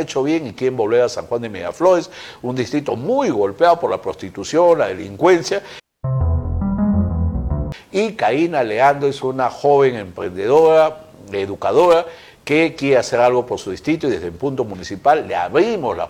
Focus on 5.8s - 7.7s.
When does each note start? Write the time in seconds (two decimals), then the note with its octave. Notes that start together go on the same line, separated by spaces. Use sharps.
6.04 C3
6.21 E2
6.43 E1
6.61 G3
6.78 G#3
6.93 F2
7.10 E2
7.35 B1
7.50 D2